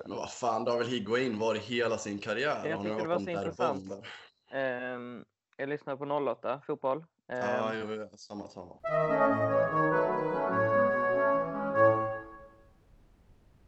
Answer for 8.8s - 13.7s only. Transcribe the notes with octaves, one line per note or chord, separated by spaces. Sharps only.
E5
D#3 D#5
E5
A3 C#4 D#5
D#5
A2 D#5
E3 G#3 C#5
D#3 C#5
F#3 A3 B4
D#3 B4
F#3 A3 C#4
A2 C#5
G#3 B3
B2
A3 C#4
E3
G#3 C#4
A2 C#5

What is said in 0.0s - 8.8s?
Men vad fan, det har väl Higuain varit hela sin karriär? Jag tycker det var så intressant. Um, jag lyssnade på 08 fotboll. Um, ja, jo, samma, samma.